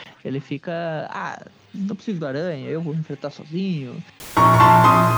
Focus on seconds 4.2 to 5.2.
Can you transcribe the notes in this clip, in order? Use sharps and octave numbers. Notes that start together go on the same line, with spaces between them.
A#1 A#5 C#6
C#6
A#1 A5 C6
A#1 C6 D#6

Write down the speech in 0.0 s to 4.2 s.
Ele fica, ah, não preciso do Aranha, eu vou enfrentar sozinho.